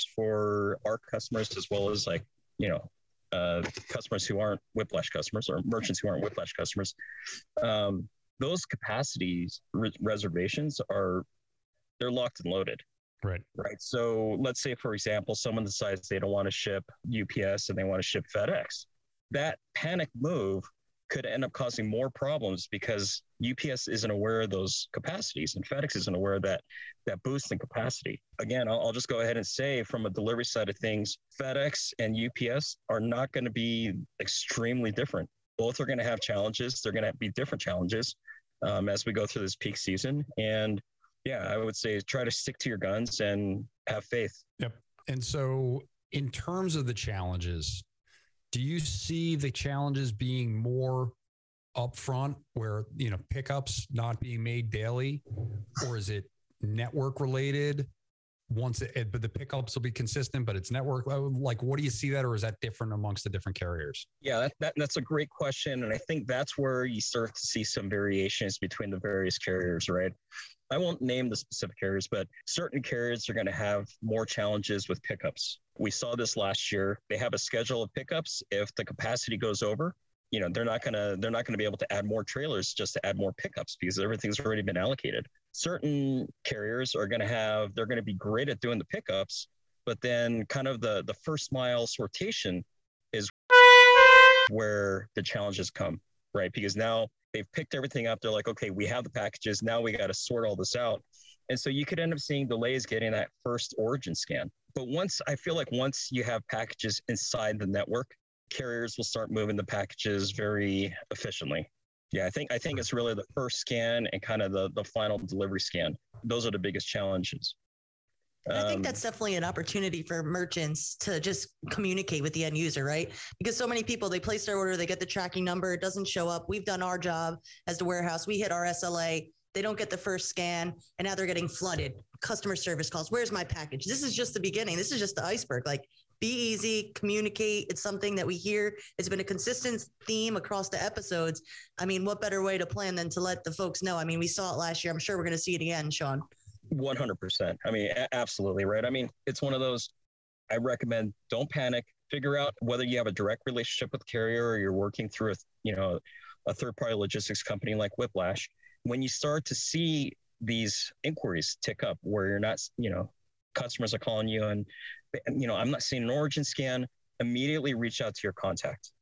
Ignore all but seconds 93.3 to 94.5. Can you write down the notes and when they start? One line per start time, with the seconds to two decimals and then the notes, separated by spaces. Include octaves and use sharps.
93.52 B4
93.96 C5